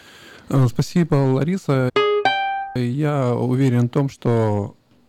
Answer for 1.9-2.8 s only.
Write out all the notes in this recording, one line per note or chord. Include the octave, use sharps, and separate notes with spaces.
G#4
G5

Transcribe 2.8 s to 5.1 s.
Я уверен в том, что